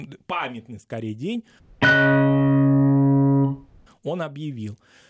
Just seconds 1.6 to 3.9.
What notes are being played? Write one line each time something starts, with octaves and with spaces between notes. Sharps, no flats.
C#3 D#5 F#6